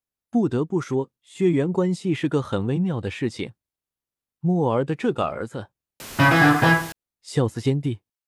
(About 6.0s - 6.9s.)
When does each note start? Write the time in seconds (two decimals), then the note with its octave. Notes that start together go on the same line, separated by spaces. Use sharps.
6.19 C#3
6.32 E3
6.41 D3
6.63 E3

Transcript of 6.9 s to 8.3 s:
孝似先帝，